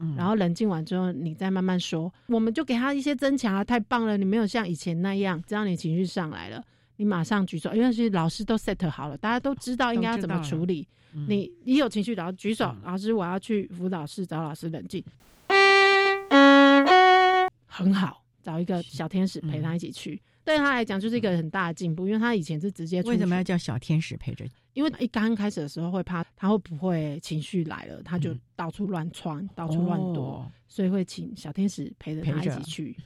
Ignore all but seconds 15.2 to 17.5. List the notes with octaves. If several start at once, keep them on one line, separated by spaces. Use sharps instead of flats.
G4
C#4
F#4